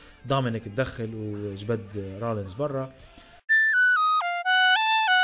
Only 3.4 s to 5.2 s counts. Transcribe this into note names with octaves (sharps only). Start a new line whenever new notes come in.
A6
F#6
D#6
F5
F#5
A5
F#5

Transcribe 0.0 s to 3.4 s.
دومينيك تدخل وجبد رولينز برا.